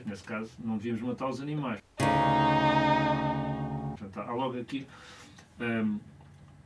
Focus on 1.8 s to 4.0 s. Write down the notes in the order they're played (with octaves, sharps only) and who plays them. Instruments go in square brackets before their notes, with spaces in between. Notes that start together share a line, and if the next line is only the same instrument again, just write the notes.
[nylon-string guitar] D2 C#3 [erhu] D#4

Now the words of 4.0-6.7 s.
Portanto, há logo aqui. Um,